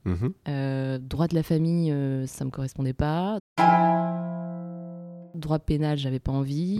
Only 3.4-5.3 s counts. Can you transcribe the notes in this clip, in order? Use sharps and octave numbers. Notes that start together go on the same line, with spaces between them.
F3 E4 G5 G#5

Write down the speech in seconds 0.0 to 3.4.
Mhm. Euh, droit de la famille, euh, ça me correspondait pas.